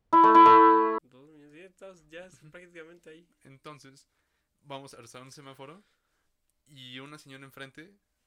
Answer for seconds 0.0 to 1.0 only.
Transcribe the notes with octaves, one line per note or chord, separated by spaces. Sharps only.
E4
A3
E4
A3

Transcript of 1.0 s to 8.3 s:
Dos minutos, estás ya es prácticamente ahí. Entonces, vamos a cruzar un semáforo. Y una señora enfrente,